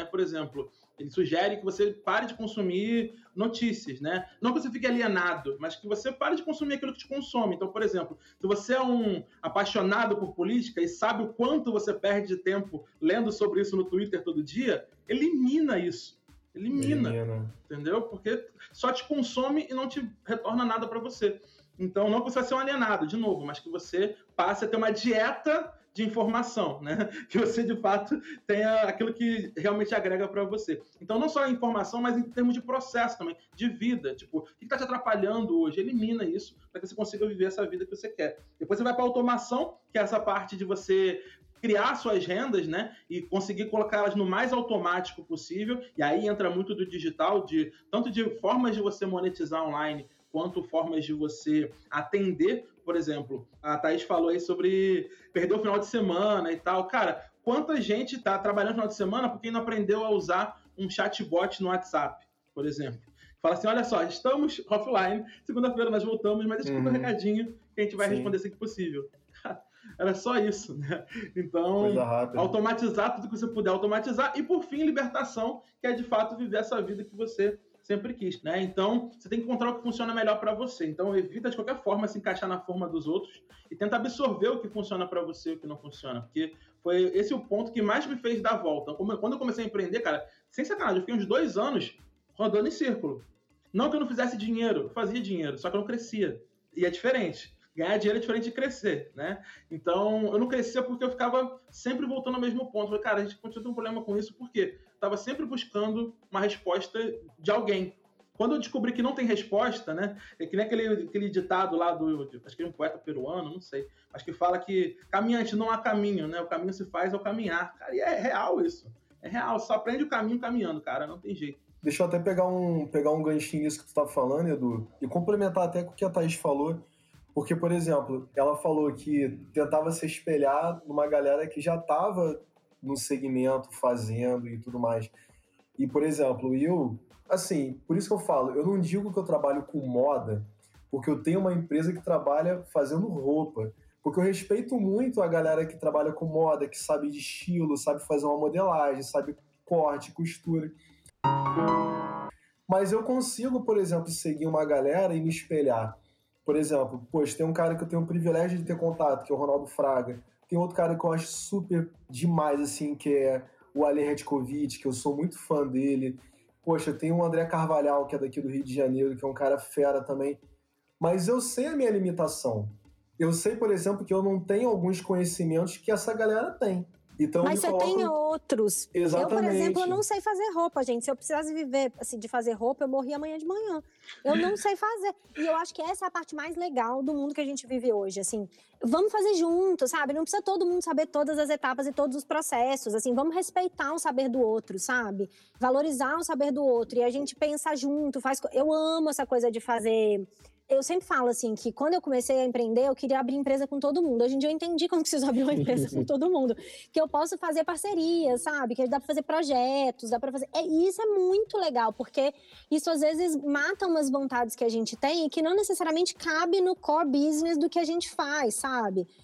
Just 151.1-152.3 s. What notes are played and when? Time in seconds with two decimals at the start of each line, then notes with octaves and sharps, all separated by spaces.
151.24 C#3 A#5
151.46 C#6
151.56 E3 G#3
151.68 B5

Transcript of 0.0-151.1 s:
Por exemplo, ele sugere que você pare de consumir notícias, né? Não que você fique alienado, mas que você pare de consumir aquilo que te consome. Então, por exemplo, se você é um apaixonado por política e sabe o quanto você perde de tempo lendo sobre isso no Twitter todo dia, elimina isso. Elimina, elimina. entendeu? Porque só te consome e não te retorna nada para você. Então, não que você vai ser um alienado, de novo, mas que você passe a ter uma dieta de informação, né? Que você de fato tenha aquilo que realmente agrega para você. Então, não só a informação, mas em termos de processo também, de vida. Tipo, o que está te atrapalhando hoje? Elimina isso para que você consiga viver essa vida que você quer. Depois você vai para automação, que é essa parte de você criar suas rendas, né, e conseguir colocá-las no mais automático possível. E aí entra muito do digital, de tanto de formas de você monetizar online quanto formas de você atender. Por exemplo, a Thaís falou aí sobre perder o final de semana e tal. Cara, quanta gente está trabalhando no final de semana porque não aprendeu a usar um chatbot no WhatsApp, por exemplo. Fala assim: olha só, estamos offline, segunda-feira nós voltamos, mas deixa uhum. um recadinho que a gente vai Sim. responder assim que possível. Era só isso, né? Então, automatizar tudo que você puder automatizar e, por fim, libertação, que é de fato viver essa vida que você sempre quis, né? Então, você tem que encontrar o que funciona melhor para você. Então, evita de qualquer forma se encaixar na forma dos outros e tenta absorver o que funciona para você e o que não funciona, porque foi esse o ponto que mais me fez dar volta. Quando eu comecei a empreender, cara, sem sacanagem, eu fiquei uns dois anos rodando em círculo. Não que eu não fizesse dinheiro, eu fazia dinheiro, só que eu não crescia. E é diferente ganhar dinheiro é diferente de crescer, né? Então, eu não crescia porque eu ficava sempre voltando ao mesmo ponto. falei, cara, a gente continua tendo um problema com isso porque estava sempre buscando uma resposta de alguém. Quando eu descobri que não tem resposta, né? É que nem aquele, aquele ditado lá do. Acho que é um poeta peruano, não sei. Mas que fala que caminhante não há caminho, né? O caminho se faz ao caminhar. Cara, e é real isso. É real. Só aprende o caminho caminhando, cara. Não tem jeito. Deixa eu até pegar um, pegar um ganchinho nisso que tu estava falando, Edu, e complementar até com o que a Thaís falou porque, por exemplo, ela falou que tentava se espelhar numa galera que já estava no segmento fazendo e tudo mais. E, por exemplo, eu, assim, por isso que eu falo, eu não digo que eu trabalho com moda, porque eu tenho uma empresa que trabalha fazendo roupa. Porque eu respeito muito a galera que trabalha com moda, que sabe de estilo, sabe fazer uma modelagem, sabe corte, costura.